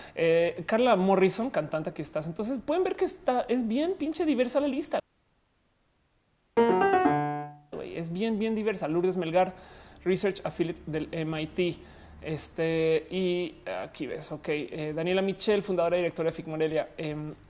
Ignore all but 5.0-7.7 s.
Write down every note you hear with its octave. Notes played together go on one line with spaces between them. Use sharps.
A#3
F#3
G4
F#4
D3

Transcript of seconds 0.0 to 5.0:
eh, Carla Morrison, cantante. Aquí estás. Entonces pueden ver que está es bien pinche diversa la lista.